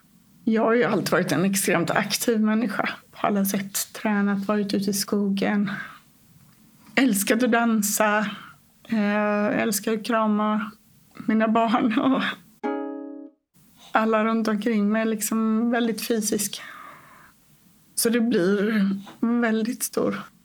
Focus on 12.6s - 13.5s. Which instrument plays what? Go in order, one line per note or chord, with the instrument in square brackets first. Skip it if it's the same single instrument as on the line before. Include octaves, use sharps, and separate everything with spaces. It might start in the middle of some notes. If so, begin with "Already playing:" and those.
[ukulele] C#4 D#4 G#4